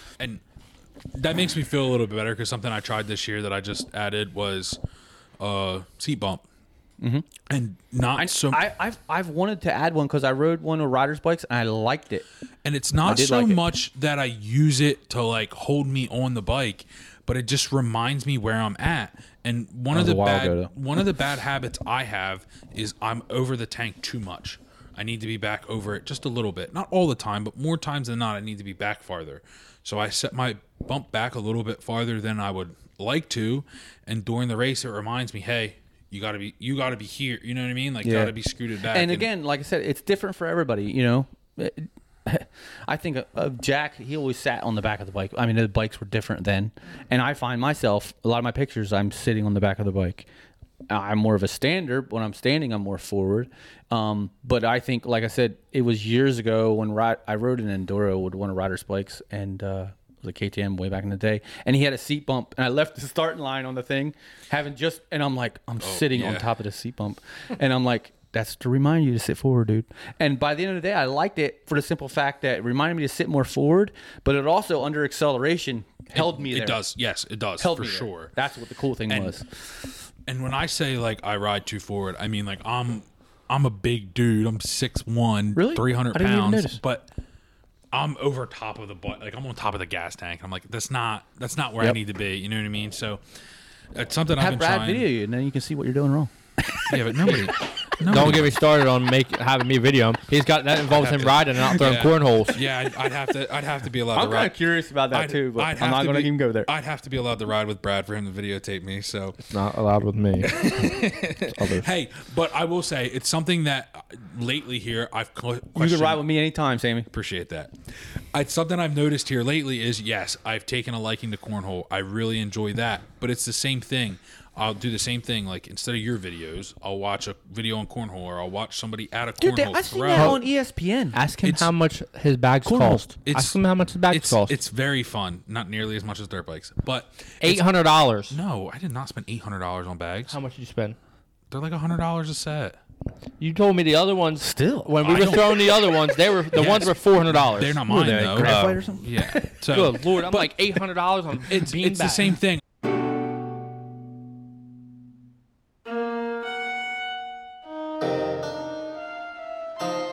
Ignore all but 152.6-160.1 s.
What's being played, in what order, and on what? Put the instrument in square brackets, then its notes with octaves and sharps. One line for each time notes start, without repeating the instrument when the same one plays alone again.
[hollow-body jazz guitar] B2 A3 D4 F#4 G4 A4
[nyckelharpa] A#3
F#5
[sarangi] D#4
[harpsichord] F2 C3 D#3
[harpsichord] D4 [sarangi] D#4
[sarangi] F5
E5
[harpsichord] F3 D#4 A5 [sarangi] C6